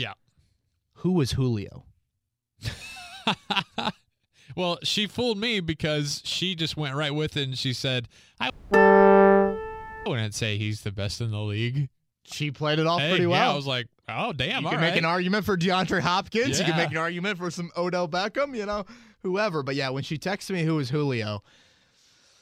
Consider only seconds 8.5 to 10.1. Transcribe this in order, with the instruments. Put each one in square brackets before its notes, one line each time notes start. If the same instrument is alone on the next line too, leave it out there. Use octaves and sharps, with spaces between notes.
[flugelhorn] G3 [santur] A4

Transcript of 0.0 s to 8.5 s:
Yeah. Who was Julio? well, she fooled me because she just went right with it and she said, "I